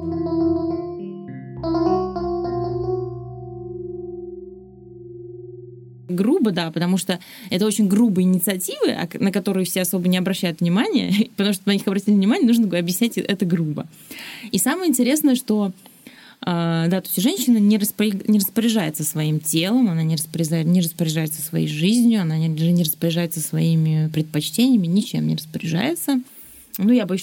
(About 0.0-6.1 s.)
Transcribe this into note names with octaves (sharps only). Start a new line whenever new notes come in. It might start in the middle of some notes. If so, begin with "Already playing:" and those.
Already playing: F2 E3 E4 F4
C3 F4
E4
F2 F4
E4
D#3 F4
G3
C3
C2
E4
F4
G3 F#4
C2 F4
B2 F4
F4
C2
F#4